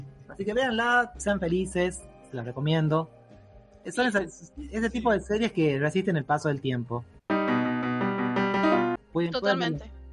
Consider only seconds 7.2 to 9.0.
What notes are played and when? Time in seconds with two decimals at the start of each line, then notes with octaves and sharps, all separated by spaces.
7.30 G3 D#4
7.48 B2
7.65 B2
7.83 B2
8.01 G3
8.18 B2
8.36 G3
8.54 G3
8.63 D#4
8.71 B2 F4